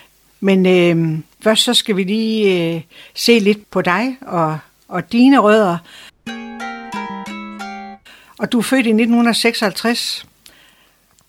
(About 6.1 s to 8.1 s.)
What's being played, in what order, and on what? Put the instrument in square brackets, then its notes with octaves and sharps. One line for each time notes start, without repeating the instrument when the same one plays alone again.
[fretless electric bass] A#3 [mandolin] G#4 C#5 G5
[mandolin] C4 G4 A#4 F5
[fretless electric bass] G#3 [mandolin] E4 G4 A#4
[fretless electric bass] G3
[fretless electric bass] G#3 [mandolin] E4 G4 C#5
[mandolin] G4 C#5 F5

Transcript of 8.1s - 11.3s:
Og du er født i 1956.